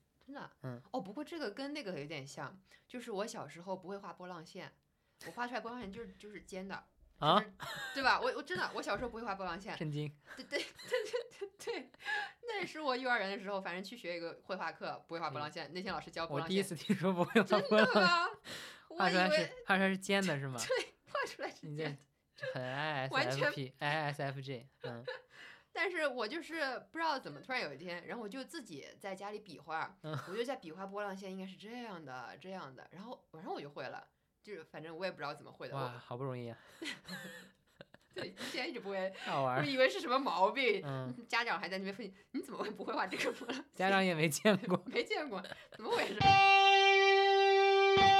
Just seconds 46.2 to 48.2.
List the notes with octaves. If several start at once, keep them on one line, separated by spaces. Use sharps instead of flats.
G4
G4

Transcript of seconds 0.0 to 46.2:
真的。嗯。哦，不过这个跟那个有点像，就是我小时候不会画波浪线，我画出来波浪线就是就是尖的。啊，对吧？我我真的，我小时候不会画波浪线。震惊。对对对对对对，那是我幼儿园的时候，反正去学一个绘画课，不会画波浪线。那天老师教波浪线。我第一次听说不会画波浪线。真的吗？画出来是画出来是尖的是吗？对，画出来是尖。很 ISFP，ISFJ，嗯。但是我就是不知道怎么突然有一天，然后我就自己在家里比划，我就在比划波浪线应该是这样的这样的，然后晚上我就会了，就是反正我也不知道怎么会的。哇，好不容易啊！对，之前一直不会， 好玩。我以为是什么毛病，家长还在那边问你怎么会不会画这个？家长也没见过，没见过，怎么回事？